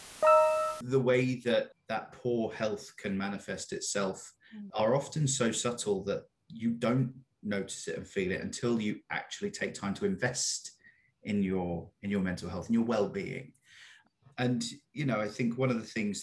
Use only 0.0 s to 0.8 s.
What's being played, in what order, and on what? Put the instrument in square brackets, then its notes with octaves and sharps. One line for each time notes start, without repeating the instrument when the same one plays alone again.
[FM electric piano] D#5 A#5 E6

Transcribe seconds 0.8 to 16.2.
the way that that poor health can manifest itself. Mm. are often so subtle that you don't notice it and feel it until you actually take time to invest in your in your mental health and your well-being. And you know i think one of the things